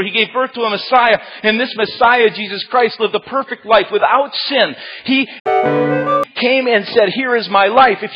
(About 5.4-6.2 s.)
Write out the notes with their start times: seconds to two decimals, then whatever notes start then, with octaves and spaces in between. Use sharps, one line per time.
5.46 G4 A4 D#5 F#5
5.63 D3 A#3 B4
5.89 C5
6.07 C#5 D6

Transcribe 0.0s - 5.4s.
He gave birth to a Messiah. And this Messiah, Jesus Christ, lived a perfect life without sin. He